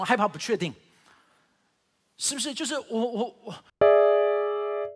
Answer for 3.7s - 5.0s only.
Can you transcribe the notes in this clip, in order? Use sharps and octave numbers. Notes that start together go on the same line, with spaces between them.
G#4 D5 E5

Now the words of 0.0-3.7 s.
害怕不确定，是不是？就是我我我，